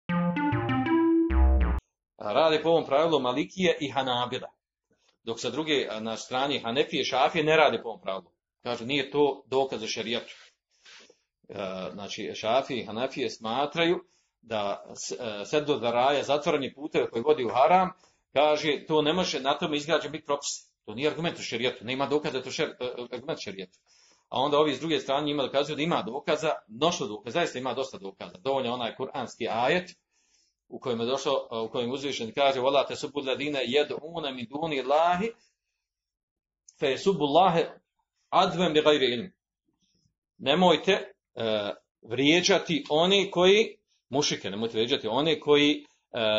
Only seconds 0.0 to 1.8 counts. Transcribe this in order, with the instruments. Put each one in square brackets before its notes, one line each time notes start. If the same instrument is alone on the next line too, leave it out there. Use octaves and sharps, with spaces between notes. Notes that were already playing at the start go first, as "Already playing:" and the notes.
[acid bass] F3
D4
A#2
C4
E4
C2
A#1